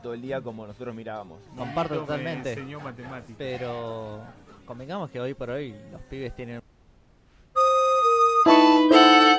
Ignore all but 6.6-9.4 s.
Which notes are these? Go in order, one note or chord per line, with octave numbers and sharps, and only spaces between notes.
C5 D#6
A#4
D#4 E4 B4 D#5 A5 C#6
E4 A4 C5 F#5 G6